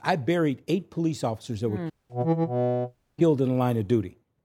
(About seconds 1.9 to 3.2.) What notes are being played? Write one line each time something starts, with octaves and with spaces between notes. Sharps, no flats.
B2
E3
E3
B2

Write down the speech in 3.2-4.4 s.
killed in the line of duty.